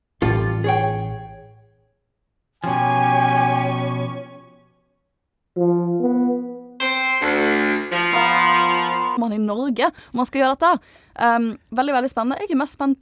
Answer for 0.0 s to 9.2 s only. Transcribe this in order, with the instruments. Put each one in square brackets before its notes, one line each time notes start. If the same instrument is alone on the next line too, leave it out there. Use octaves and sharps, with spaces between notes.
[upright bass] A1 [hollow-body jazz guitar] G3 F4 A4
[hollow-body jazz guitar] G#4 C#5 G5
[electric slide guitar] B2 F3 [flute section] C#4 G4 C#6 [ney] G5 [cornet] G#5
[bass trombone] F3
B3
[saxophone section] C4 C5
D2
F3
[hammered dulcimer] B3 F4 A#4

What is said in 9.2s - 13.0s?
om han i Norge, om han skal gjøre dette. Um, veldig, veldig spennende. Jeg er mest spent